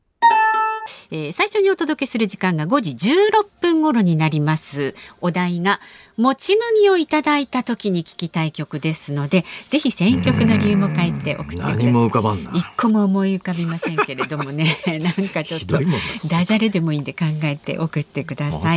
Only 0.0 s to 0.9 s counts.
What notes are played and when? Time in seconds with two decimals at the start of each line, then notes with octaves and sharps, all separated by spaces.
0.22 A#5
0.30 A4 A5
0.54 A4